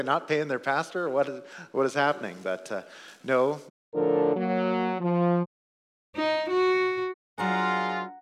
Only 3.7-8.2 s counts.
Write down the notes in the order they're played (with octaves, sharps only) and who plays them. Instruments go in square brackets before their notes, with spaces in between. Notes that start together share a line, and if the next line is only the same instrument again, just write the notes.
[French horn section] A2 D3 F3 D4 A4 A#4
F#3 A#3
F3
[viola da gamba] D#4
F#4
[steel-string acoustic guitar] F#3 D4 A#4 [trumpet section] F4 [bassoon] G#4 [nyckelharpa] F#5 A#5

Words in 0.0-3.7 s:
not paying their pastor? What is, what is happening? But uh, no,